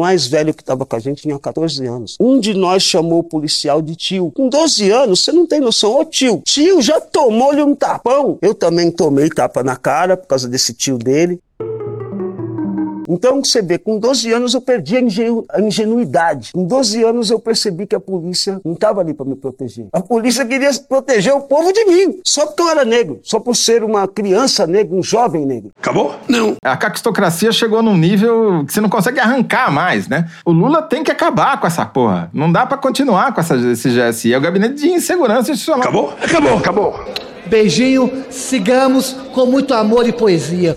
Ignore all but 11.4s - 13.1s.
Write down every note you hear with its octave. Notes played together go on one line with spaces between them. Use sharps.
A#2 A4
G#4
A#2
G4
G3
F#4
A#2 E4
D#4
G3
D#4